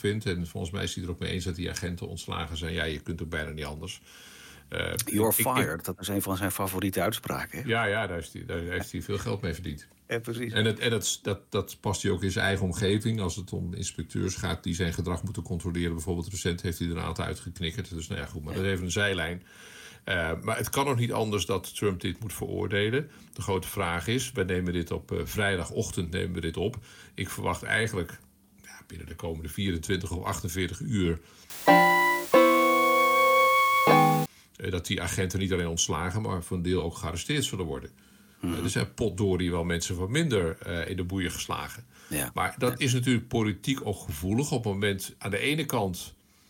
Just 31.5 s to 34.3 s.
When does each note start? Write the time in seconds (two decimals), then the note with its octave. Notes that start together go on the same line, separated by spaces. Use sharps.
31.68 F3 D4 G5 B5
32.34 B3 E4 C5 C#6
33.87 D#3 G#3 B3 G5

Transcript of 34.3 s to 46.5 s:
Uh, dat die agenten niet alleen ontslagen, maar voor een deel ook gearresteerd zullen worden. Mm. er zijn potdorie wel mensen van minder in de boeien geslagen. Ja. Maar dat is natuurlijk politiek ook gevoelig. Op het moment, aan de ene kant